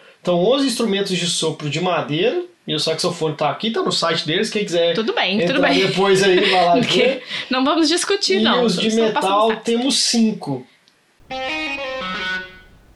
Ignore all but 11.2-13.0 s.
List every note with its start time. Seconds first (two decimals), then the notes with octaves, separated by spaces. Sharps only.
11.31 C4
11.48 D#4
11.67 C#4
11.78 C#4
11.84 C4
12.01 F#3
12.14 G#3
12.19 F#3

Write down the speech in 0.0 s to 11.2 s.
Então, 11 instrumentos de sopro de madeira. E o saxofone tá aqui, tá no site deles. Quem quiser Tudo bem, tudo bem. depois aí, vai lá ver. não vamos discutir, E não. os de metal temos cinco.